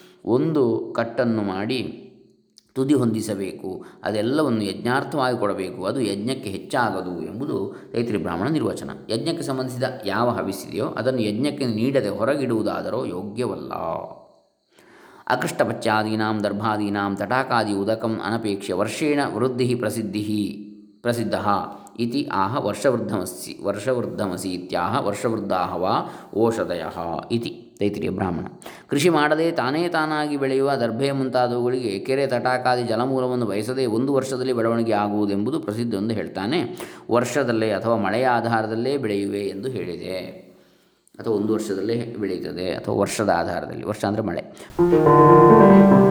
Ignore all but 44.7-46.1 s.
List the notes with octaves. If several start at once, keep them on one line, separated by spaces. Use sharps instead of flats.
F3
D#3
D3
D#3
F3
F3
A3
G3
G3
G3
C3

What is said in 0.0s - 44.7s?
ಒಂದು ಕಟ್ಟನ್ನು ಮಾಡಿ ತುದಿ ಹೊಂದಿಸಬೇಕು. ಅದೆಲ್ಲವನ್ನು ಯಜ್ಞಾರ್ಥವಾಗಿ ಕೊಡಬೇಕು. ಅದು ಯಜ್ಞಕ್ಕೆ ಹೆಚ್ಚಾಗದು ಎಂಬುದು ತೈತ್ರಿ ಬ್ರಾಹ್ಮಣ ನಿರ್ವಚನ. ಯಜ್ಞಕ್ಕೆ ಸಂಬಂಧಿಸಿದ ಯಾವ ಹವಿಸಿದೆಯೋ ಅದನ್ನು ಯಜ್ಞಕ್ಕೆ ನೀಡದೆ ಹೊರಗಿಡುವುದಾದರೂ ಯೋಗ್ಯವಲ್ಲ. ಅಕೃಷ್ಟಪಚ್ಚಾದೀನಾಂ ದರ್ಭಾದೀನಾಂ ತಟಾಕಾದಿ ಉದಕಂ ಅನಪೇಕ್ಷ್ಯ ವರ್ಷೇಣ ವೃದ್ಧಿ ಪ್ರಸಿದ್ಧಿ ಪ್ರಸಿದ್ಧ ಇತಿ ಆಹ ವರ್ಷವೃದ್ಧಮಸಿ ವರ್ಷವೃದ್ಧಮಸಿ ಇತ್ಯಾಹ ವರ್ಷವೃದ್ಧಾಹ ವಾ ಓಷಧಯ ಇತಿ ತೈತ್ರಿಯ ಬ್ರಾಹ್ಮಣ. ಕೃಷಿ ಮಾಡದೆ ತಾನೇ ತಾನಾಗಿ ಬೆಳೆಯುವ ದರ್ಭೆ ಮುಂತಾದವುಗಳಿಗೆ ಕೆರೆ ತಟಾಕಾದಿ ಜಲಮೂಲವನ್ನು ಬಯಸದೆ ಒಂದು ವರ್ಷದಲ್ಲಿ ಬೆಳವಣಿಗೆ ಆಗುವುದೆಂಬುದು ಪ್ರಸಿದ್ಧ ಎಂದು ಹೇಳ್ತಾನೆ. ವರ್ಷದಲ್ಲೇ ಅಥವಾ ಮಳೆಯ ಆಧಾರದಲ್ಲೇ ಬೆಳೆಯುವೆ ಎಂದು ಹೇಳಿದೆ. ಅಥವಾ ಒಂದು ವರ್ಷದಲ್ಲಿ ಬೆಳೆಯುತ್ತದೆ ಅಥವಾ ವರ್ಷದ ಆಧಾರದಲ್ಲಿ, ವರ್ಷ ಅಂದರೆ ಮಳೆ.